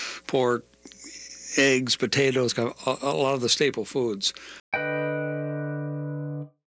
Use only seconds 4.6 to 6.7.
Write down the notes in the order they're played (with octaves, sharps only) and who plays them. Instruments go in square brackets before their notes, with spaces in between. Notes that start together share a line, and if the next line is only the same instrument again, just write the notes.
[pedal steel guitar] D3 B4 D#5 G5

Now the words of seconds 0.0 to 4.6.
pork, eggs, potatoes, kind of a, a lot of the staple foods.